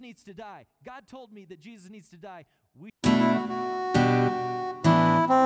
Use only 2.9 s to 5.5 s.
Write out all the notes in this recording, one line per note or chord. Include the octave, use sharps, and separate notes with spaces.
B2 A3 D4 E4
E4
F#4
F#4
B2 G3 D4 G4
A2 E3 B3 D4 E4
C4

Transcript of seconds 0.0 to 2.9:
needs to die. God told me that Jesus needs to die. We